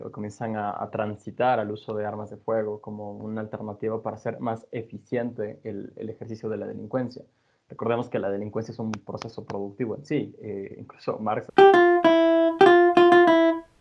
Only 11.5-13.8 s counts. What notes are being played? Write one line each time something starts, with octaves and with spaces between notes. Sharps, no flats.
G4
F4
E4
G4
F4
F4
F4
E4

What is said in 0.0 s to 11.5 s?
o comienzan a, transitar al uso de armas de fuego como una alternativa para hacer más eficiente el, ejercicio de la delincuencia. Recordemos que la delincuencia es un proceso productivo en sí. Eh, incluso Marx